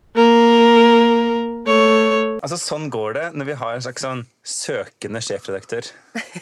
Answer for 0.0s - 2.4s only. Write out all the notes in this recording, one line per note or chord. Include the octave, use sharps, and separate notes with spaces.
A#3 A#4
A3 C#5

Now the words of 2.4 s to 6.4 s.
Altså Sånn går det når vi har en slags sånn søkende sjefredaktør.